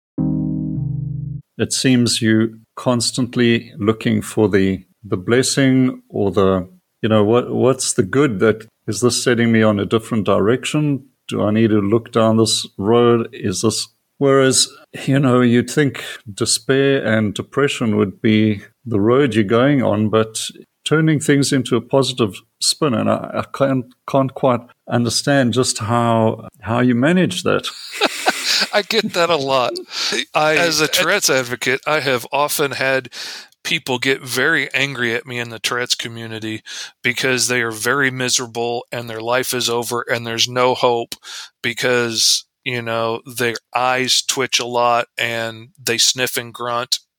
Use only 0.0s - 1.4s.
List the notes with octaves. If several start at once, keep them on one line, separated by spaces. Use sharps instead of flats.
D#2 D#3 G3 C4 D#4
C2 C3 D#3